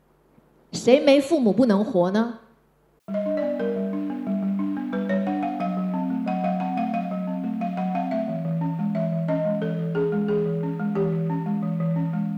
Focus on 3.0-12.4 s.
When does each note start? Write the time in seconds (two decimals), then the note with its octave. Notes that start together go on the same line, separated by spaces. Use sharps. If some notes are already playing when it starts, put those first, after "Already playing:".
3.08 G3
3.14 D#5
3.26 D4
3.37 D5
3.42 B3
3.59 G3 A#4
3.76 G3
3.93 D4
4.10 B3
4.27 G3
4.42 G3
4.59 D4
4.77 B3
4.93 G3 B4
5.09 G3 C#5
5.27 D4 F#5
5.43 B3 F5
5.60 F#3 F5
5.77 F#3
5.94 C4
6.10 A3
6.26 F#3 F#5
6.44 F#3 F5
6.60 C4 F#5
6.77 A3 F5
6.93 F#3 F5
7.11 F#3
7.27 C4
7.44 A3
7.61 F#3 F5
7.77 F#3 F#5
7.95 C4 F5
8.11 A3 E5
8.28 E3
8.45 E3
8.61 C#4
8.79 G#3
8.95 E3 E5
9.12 E3
9.28 C#4 D#5
9.45 G#3
9.62 E3 A4
9.78 E3
9.95 C#4 G#4
10.12 G#3
10.28 E3 G#4
10.46 E3
10.63 C#4
10.80 G#3
10.95 E3 G4
11.12 E3
11.30 C#4
11.46 G#3
11.63 E3
11.80 E3
11.96 C#4
12.13 G#3